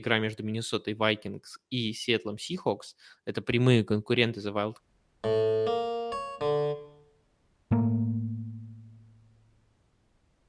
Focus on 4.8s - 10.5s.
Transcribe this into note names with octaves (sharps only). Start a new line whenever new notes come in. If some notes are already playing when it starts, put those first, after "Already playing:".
A2
A#3
C#5
D3
A2 A3 A#3